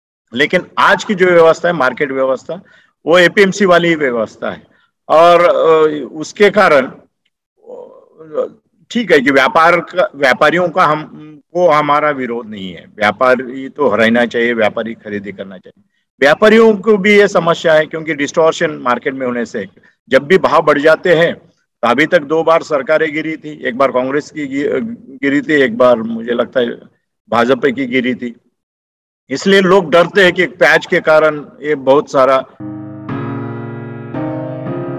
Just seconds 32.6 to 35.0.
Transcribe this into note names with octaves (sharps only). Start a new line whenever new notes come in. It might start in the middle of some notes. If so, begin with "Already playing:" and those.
Already playing: G#2 C3
A#2 C#3
C3 D#3
C#3 F3